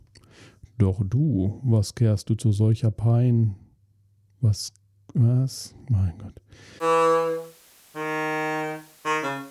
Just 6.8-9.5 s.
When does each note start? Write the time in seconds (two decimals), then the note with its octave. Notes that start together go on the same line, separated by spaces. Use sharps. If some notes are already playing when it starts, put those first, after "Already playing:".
Already playing: E3
7.95 D#3
9.05 D#3
9.23 C#3